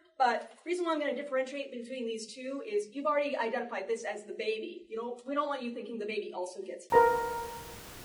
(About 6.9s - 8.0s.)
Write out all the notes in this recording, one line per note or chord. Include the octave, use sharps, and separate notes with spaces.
A#4 B4 A#5